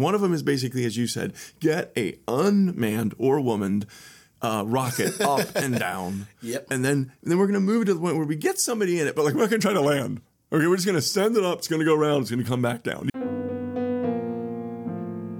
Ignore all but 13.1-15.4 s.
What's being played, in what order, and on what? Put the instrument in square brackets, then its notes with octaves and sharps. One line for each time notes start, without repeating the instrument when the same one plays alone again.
[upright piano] C4
G2 D#3 B3
B3
B3
A#2 F3 A#3
A2 F3